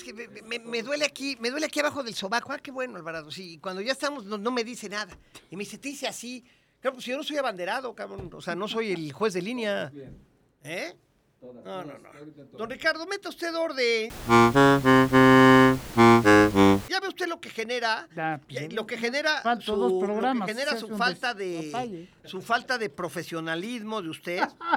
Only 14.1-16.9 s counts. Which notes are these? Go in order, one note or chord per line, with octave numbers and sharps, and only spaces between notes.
A#2
C#3
C3
C3
A#2
G#2
G2